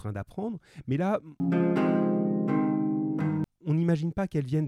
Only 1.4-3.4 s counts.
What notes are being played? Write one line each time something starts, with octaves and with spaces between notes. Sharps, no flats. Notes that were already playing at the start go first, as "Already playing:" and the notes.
Already playing: F2 C#3
F3 G#3
C#2 C3 D#3 F3 G#3
C#2 C3 D#3
G2 D#3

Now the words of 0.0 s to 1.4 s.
train d'apprendre. Mais là,